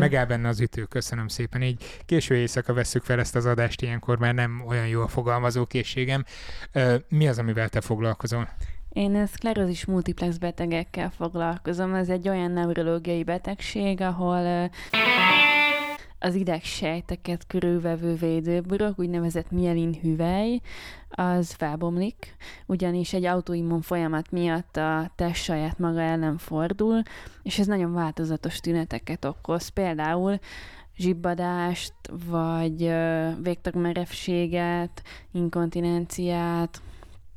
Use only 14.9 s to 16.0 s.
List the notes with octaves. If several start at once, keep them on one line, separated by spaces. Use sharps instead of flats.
A3
B3
F#3
D4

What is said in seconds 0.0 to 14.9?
Megáll benne az ütő, köszönöm szépen. Így késő éjszaka vesszük fel ezt az adást, ilyenkor már nem olyan jó a fogalmazó készségem. Uh, mi az, amivel te foglalkozol? Én szklerózis multiplex betegekkel foglalkozom. Ez egy olyan neurológiai betegség, ahol